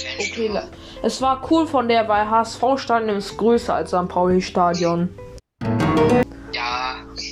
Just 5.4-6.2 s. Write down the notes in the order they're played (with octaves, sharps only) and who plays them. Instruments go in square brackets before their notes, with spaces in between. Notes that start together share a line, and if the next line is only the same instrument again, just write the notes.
[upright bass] A2 A#3
[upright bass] F#1 [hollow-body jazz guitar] D2 D#3
[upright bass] D1 D2 [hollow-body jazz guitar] A#4
[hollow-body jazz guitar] B3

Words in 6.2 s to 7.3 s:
Ja,